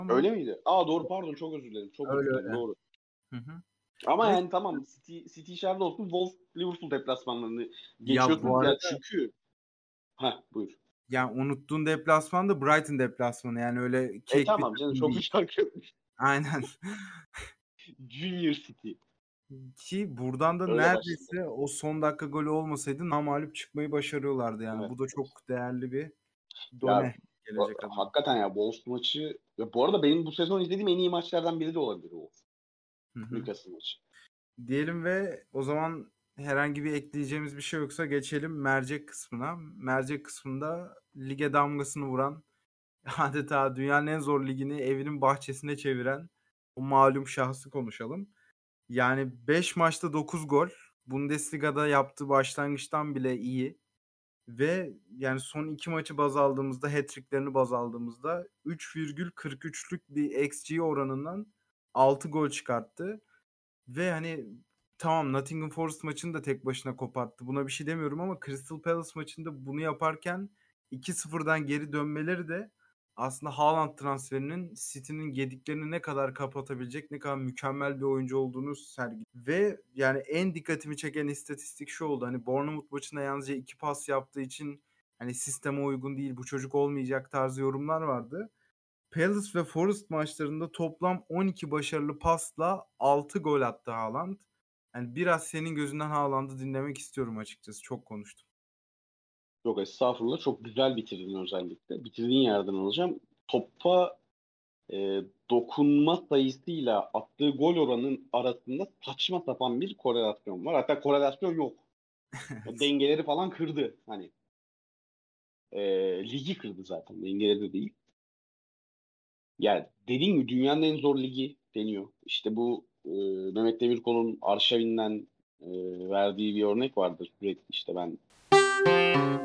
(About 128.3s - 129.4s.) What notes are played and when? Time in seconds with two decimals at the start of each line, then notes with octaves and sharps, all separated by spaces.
128.52 G4
128.86 F3
129.14 C#3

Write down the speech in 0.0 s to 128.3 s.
ama. Öyle miydi? Aa doğru pardon çok özür dilerim. Çok Öyle, özür dilerim öyle. doğru. Hı hı. Ama Evet. yani tamam City, City içeride olsun Wolves Liverpool deplasmanlarını Ya geçiyordun. bu Ya arada çünkü ha buyur. yani unuttuğun deplasman da Brighton deplasmanı yani öyle E kek bir tamam canım çok bir yok. Aynen. Junior City. Ki buradan da Öyle neredeyse o son dakika golü olmasaydı namağlup çıkmayı başarıyorlardı yani. Evet. Bu da çok değerli bir Ya done bu- gelecek adına. hakikaten ya Wolves maçı ya bu arada benim bu sezon izlediğim en iyi maçlardan biri de olabilir Wolves. Newcastle maçı. Diyelim ve o zaman herhangi bir ekleyeceğimiz bir şey yoksa geçelim mercek kısmına. Mercek kısmında lige damgasını vuran adeta dünyanın en zor ligini evinin bahçesine çeviren o malum şahsı konuşalım. Yani 5 maçta 9 gol. Bundesliga'da yaptığı başlangıçtan bile iyi. Ve yani son iki maçı baz aldığımızda, hat-tricklerini baz aldığımızda 3,43'lük bir XG oranından 6 gol çıkarttı. Ve hani tamam Nottingham Forest maçını da tek başına koparttı. Buna bir şey demiyorum ama Crystal Palace maçında bunu yaparken 2-0'dan geri dönmeleri de aslında Haaland transferinin City'nin yediklerini ne kadar kapatabilecek, ne kadar mükemmel bir oyuncu olduğunu sergiledi. Ve yani en dikkatimi çeken istatistik şu oldu. Hani Bournemouth maçında yalnızca iki pas yaptığı için hani sisteme uygun değil, bu çocuk olmayacak tarzı yorumlar vardı. Palace ve Forest maçlarında toplam 12 başarılı pasla 6 gol attı Haaland. Yani biraz senin gözünden Haaland'ı dinlemek istiyorum açıkçası. Çok konuştum. Yok estağfurullah çok güzel bitirdin özellikle. Bitirdiğin yerden alacağım. Topa e, dokunma sayısıyla attığı gol oranının arasında saçma sapan bir korelasyon var. Hatta korelasyon yok. Dengeleri falan kırdı. Hani e, ligi kırdı zaten. Dengeleri de değil. Yani dediğim gibi dünyanın en zor ligi deniyor. İşte bu e, Mehmet Demirkol'un Arşavin'den e, verdiği bir örnek vardır. Sürekli işte ben